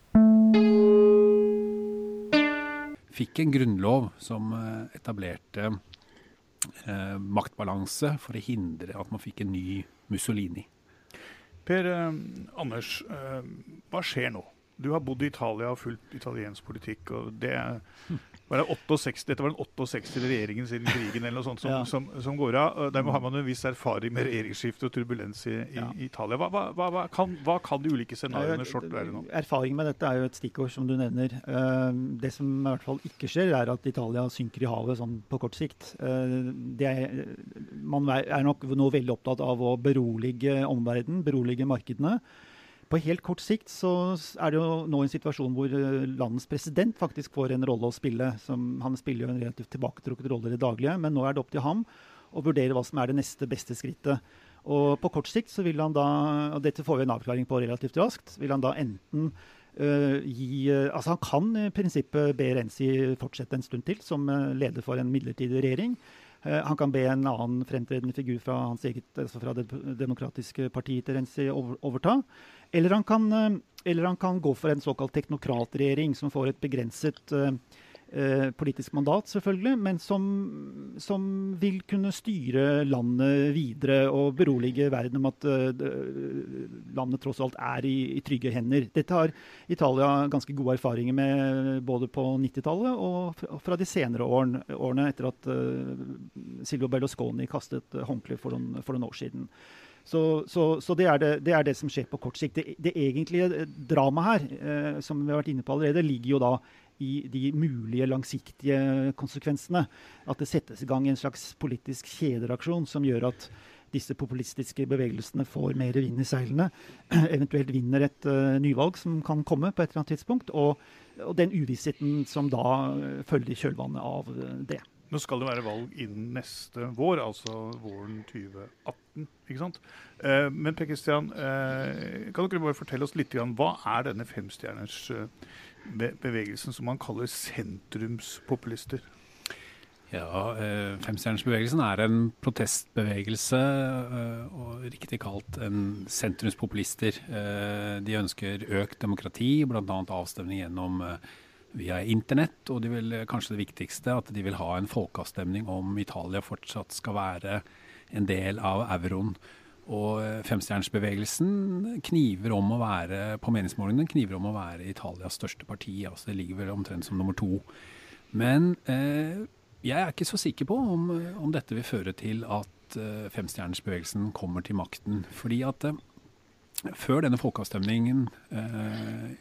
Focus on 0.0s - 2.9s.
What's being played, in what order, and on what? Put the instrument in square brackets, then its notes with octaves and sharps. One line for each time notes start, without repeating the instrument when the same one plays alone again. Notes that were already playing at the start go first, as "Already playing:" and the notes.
[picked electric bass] A3
[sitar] G#4
D4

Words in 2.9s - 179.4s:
fikk en grunnlov som eh, etablerte eh, maktbalanse for å hindre at man fikk en ny Mussolini. Per eh, Anders, eh, hva skjer nå? Du har bodd i Italia og fulgt italiensk politikk. og det var det 68, Dette var den 68. regjeringen siden krigen eller noe sånt som, ja. som, som går av. Dermed har man en viss erfaring med regjeringsskifte og turbulens i, i ja. Italia. Hva, hva, hva, kan, hva, kan, de ulike scenarioene short være nå? Erfaring med dette er jo et stikkord, som du nevner. Eh, det som i hvert fall ikke skjer, er at Italia synker i havet sånn på kort sikt. Eh, er, man er nok nå veldig opptatt av å berolige omverdenen, berolige markedene. På helt kort sikt så er det jo nå en situasjon hvor eh, landets president faktisk får en rolle å spille. Som, han spiller jo en relativt tilbaketrukket rolle i det daglige, men nå er det opp til ham å vurdere hva som er det neste beste skrittet. Og på kort sikt så vil han da, og dette får vi en avklaring på relativt raskt, vil han da enten uh, gi uh, Altså han kan i prinsippet be Renzi fortsette en stund til som uh, leder for en midlertidig regjering. Han kan be en annen fremtredende figur fra hans eget, altså fra Det demokratiske partiet til Renzi overta. Eller han, kan, eh, eller han kan gå for en såkalt teknokratregjering, som får et begrenset uh, politisk mandat, selvfølgelig, men som, som, vil kunne styre landet videre og berolige verden om at uh, landet tross alt er i, i, trygge hender. Dette har Italia ganske gode erfaringer med både på 90-tallet og fra de senere årene etter at Silvio Berlusconi kastet håndkleet for, for noen år siden. Så, så, så det, er det, det, er det, som skjer på kort sikt. Det, det egentlige dramaet her, eh, som vi har vært inne på allerede, ligger jo da i de mulige langsiktige konsekvensene. At det settes i gang en slags politisk kjedereaksjon som gjør at disse populistiske bevegelsene får mer vind i seilene, eventuelt vinner et uh, nyvalg som kan komme på et eller annet tidspunkt, og, og den uvissheten som da uh, følger kjølvannet av uh, det. Nå skal det være valg innen neste vår, altså våren 2018. ikke sant? Eh, men Per Kristian, eh, kan dere bare fortelle oss litt grann, hva er denne femstjerners eh, bevegelsen som man kaller sentrumspopulister? Ja, eh, Femstjernersbevegelsen er en protestbevegelse, eh, og riktig kalt en sentrumspopulister. Eh, de ønsker økt demokrati, bl.a. avstemning gjennom via internett. Og de vil, kanskje det viktigste, at de vil ha en folkeavstemning om Italia fortsatt skal være en del av euroen. Og eh, femstjernersbevegelsen kniver om å være på meningsmålingene kniver om å være Italias største parti. altså Det ligger vel omtrent som nummer to. Men eh, jeg er ikke så sikker på om, om dette vil føre til at eh, femstjernersbevegelsen kommer til makten. Fordi at eh, før denne folkeavstemningen eh,